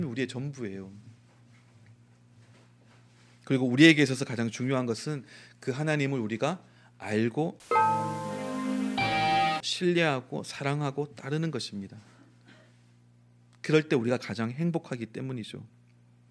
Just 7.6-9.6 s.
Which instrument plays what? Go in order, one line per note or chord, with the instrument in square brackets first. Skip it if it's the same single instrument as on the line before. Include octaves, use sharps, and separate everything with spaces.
[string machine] A2 D#3 [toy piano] A#4 A5 [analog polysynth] C5
[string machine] G#3 A#3 C4
[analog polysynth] A1 A#2 E3 [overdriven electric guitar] D#4 G5 [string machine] C#5 G#6 B6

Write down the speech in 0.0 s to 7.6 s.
우리의 전부예요. 그리고 우리에게 있어서 가장 중요한 것은 그 하나님을 우리가 알고